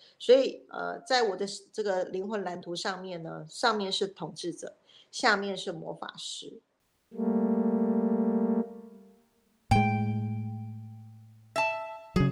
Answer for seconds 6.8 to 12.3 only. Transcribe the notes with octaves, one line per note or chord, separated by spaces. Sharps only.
G3 A3 A#3
A2 G#3 G5
E5 A5
C#3 F#3 G#4